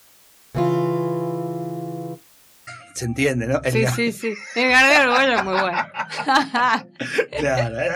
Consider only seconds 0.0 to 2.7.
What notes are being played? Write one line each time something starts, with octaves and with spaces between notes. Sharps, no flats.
C#3 E3 F4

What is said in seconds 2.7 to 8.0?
Se entiende, ¿no? sí, sí, sí. El gardero uruguayo es muy bueno. claro,